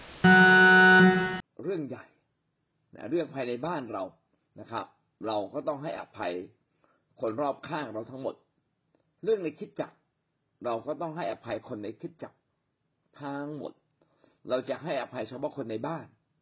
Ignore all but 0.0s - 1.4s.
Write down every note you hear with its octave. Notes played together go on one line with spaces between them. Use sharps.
F#3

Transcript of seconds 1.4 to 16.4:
เรื่องใหญ่เรื่องภายในบ้านเรานะครับเราก็ต้องให้อภัยคนรอบข้างเราทั้งหมดเรื่องในคิดจักเราก็ต้องให้อภัยคนในคิดจักทั้งหมดเราจะให้อภัยเฉพาะคนในบ้าน